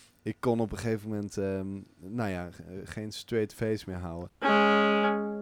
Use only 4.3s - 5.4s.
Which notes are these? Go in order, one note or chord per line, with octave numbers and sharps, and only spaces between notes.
G#3 C#4